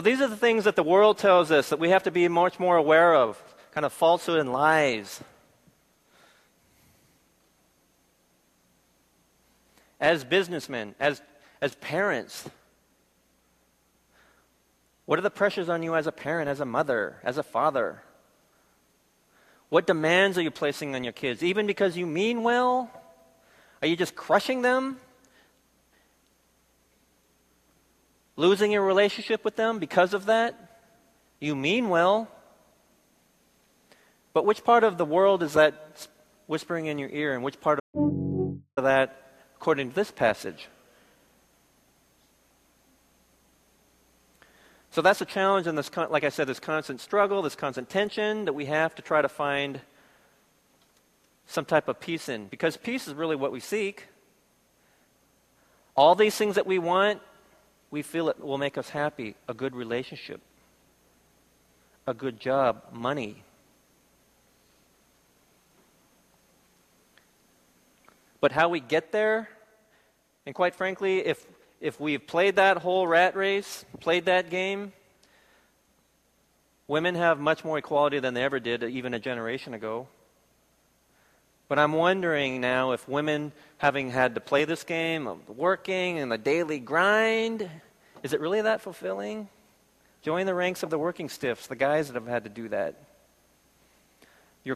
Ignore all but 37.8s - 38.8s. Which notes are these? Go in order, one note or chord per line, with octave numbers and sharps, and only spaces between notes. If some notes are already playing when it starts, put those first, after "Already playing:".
F#2 C#3 E3 D4
F#4